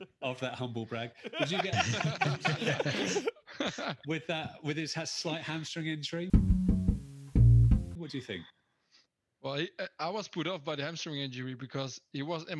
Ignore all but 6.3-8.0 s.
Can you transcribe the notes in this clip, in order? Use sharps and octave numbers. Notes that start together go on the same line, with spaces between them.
F#2
F#3
F#2
C#3
A#1
F2